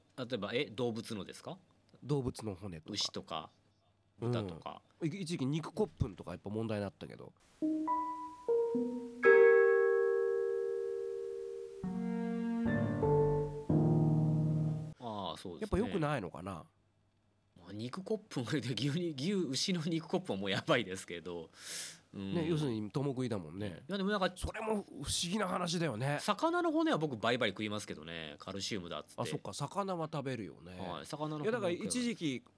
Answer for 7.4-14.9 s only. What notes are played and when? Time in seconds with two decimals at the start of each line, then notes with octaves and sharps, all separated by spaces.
7.62 D#4
7.88 B5
8.49 A#4
8.75 B3
9.23 G4 A#4 E6 G#6 C#7
11.84 F#3 A#3
12.65 G1 A2 D4 A6
13.03 F1 A2 D3 A4
13.69 A#1 F2 D#3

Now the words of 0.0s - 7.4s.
えばえ動物のですか？動物の骨とか。牛とか豚とか、い一時期肉骨粉とかやっぱ問題になったけど。